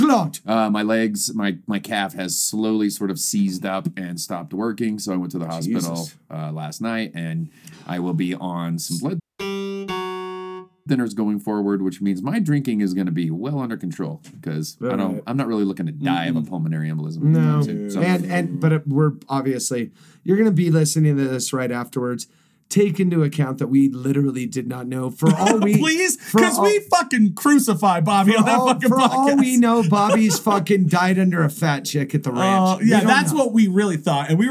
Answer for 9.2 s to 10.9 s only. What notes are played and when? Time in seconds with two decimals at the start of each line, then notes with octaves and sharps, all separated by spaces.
9.40 G3
9.88 F#3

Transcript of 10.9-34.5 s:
thinners going forward, which means my drinking is going to be well under control because I don't. I'm not really looking to die of a pulmonary embolism. No, So- and and but it, we're obviously you're gonna be listening to this right afterwards. Take into account that we literally did not know for all we Please, because we fucking crucify Bobby on for, that all, fucking for all we know, Bobby's fucking died under a fat chick at the Oh, ranch. We yeah, that's know. what we really thought, and we